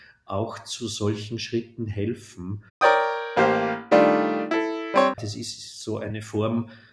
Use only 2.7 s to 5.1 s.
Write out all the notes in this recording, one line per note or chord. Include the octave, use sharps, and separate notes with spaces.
A#4 C#5 D5 G5 D#6
A1 A#3 G4 C5 F5
D#3 G3 A3 D4 F4
E4 A4
G3 C4 C#5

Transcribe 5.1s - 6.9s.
Das ist so eine Form